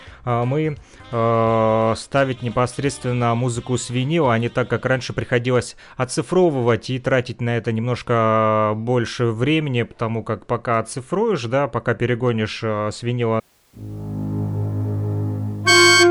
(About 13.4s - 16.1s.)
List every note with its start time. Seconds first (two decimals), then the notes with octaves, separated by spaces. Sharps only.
13.75 G#1 G#2
15.67 F4 C#6 G6